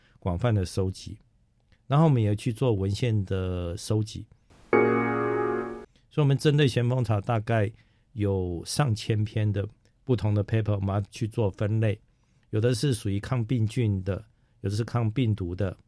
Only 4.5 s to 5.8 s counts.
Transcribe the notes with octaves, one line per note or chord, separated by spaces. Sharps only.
A#2 C#4 F#4 G#4 A#4 C#7